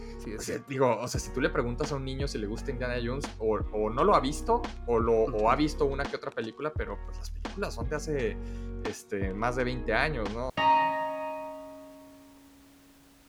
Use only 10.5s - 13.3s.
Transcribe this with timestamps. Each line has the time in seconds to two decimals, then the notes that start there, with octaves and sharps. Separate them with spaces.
10.57 C#4 D#5 A#5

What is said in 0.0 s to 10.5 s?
Sí, digo, o sea, si tú le preguntas a un niño si le gusta Indiana Jones, o, o no lo ha visto, o, lo, o ha visto una que otra película, pero pues las películas son de hace este, más de 20 años, ¿no?